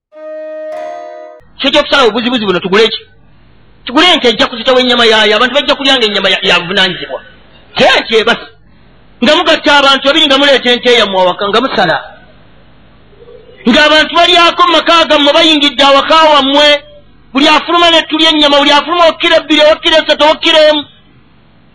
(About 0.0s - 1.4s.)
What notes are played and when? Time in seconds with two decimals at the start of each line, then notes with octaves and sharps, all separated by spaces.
0.14 D#4
0.72 F4 B4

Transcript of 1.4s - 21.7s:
Kyo kyokusala obuzibuzi buno tugule eki tugule ente ejja kuzitawo ennyama yaayo abantu bajja kulyanga ennyama yabuvunanyizibwa kyeki ebasi? Nga mugatta abantu babiri nga muleeta ente eyammwe awaka nga musala. Ng'abantu balyako mu maka gammwe bayingidde awaka wammwe buli afuluma netulya ennyama buli afuluma okkira ebbiri owakkira esatu owakkira emu.